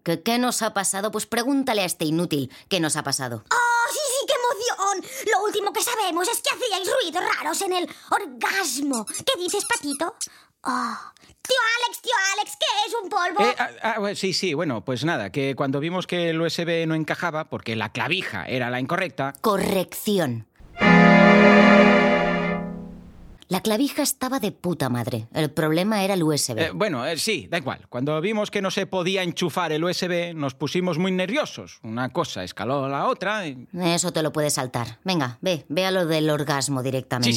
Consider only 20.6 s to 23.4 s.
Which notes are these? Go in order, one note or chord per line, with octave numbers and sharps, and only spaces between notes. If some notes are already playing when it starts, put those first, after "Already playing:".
F3 G#3 B3 G#4 D5 F5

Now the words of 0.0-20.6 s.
¿Qué, ¿Qué nos ha pasado? Pues pregúntale a este inútil qué nos ha pasado. ¡Oh, sí, sí, qué emoción! Lo último que sabemos es que hacíais ruidos raros en el orgasmo. ¿Qué dices, Patito? Oh, tío Alex, tío Alex, ¿qué es un polvo? Eh, ah, ah, sí, sí, bueno, pues nada, que cuando vimos que el USB no encajaba, porque la clavija era la incorrecta, Corrección.